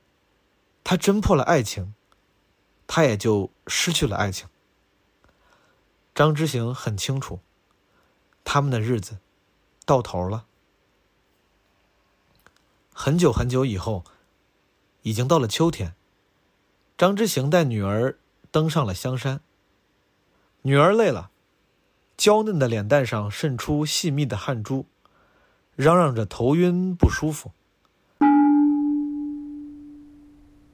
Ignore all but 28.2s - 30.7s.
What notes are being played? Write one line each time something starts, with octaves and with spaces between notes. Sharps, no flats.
D4 G#5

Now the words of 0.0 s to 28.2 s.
她侦破了爱情，她也就失去了爱情。张之行很清楚，他们的日子到头了。很久很久以后，已经到了秋天。张之行带女儿登上了香山。女儿累了，娇嫩的脸蛋上渗出细密的汗珠，嚷嚷着头晕不舒服。